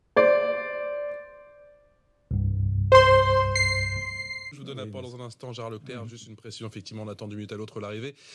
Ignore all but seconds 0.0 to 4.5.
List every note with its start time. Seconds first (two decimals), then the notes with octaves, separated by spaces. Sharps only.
0.16 C5 D5
2.31 C2 G2
2.92 C5 C6
3.55 C7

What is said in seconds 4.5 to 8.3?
Je vous donne la parole dans un instant, Gérard Leclerc. Juste une précision, effectivement, on attend du minute à l'autre l'arrivée